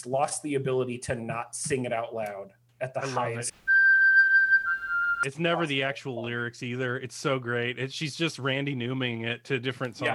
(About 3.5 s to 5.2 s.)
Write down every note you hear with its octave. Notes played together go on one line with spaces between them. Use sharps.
G6
F6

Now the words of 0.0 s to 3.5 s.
lost the ability to not sing it out loud at the I highest.